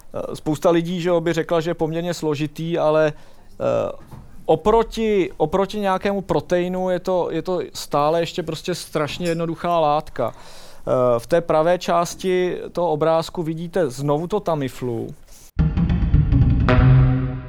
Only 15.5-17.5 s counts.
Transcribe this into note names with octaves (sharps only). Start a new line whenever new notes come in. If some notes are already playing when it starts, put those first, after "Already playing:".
D#3
E3
F3
D#3
D3
C#3
B2
A#2
A2
B2
C3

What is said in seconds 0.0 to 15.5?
eh, spousta lidí že by řekla, že je poměrně složitý, ale uh, oproti, oproti nějakému proteinu je to, je to stále ještě prostě strašně jednoduchá látka. Eh, v té pravé části toho obrázku vidíte znovu to Tamiflu.